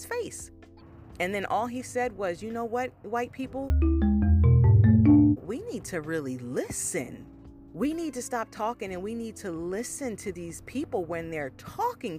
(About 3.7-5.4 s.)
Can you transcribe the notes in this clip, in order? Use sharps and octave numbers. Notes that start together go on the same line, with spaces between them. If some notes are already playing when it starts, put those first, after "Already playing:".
Already playing: D2
E4
G#3
E2
B2
G#2
A3
D4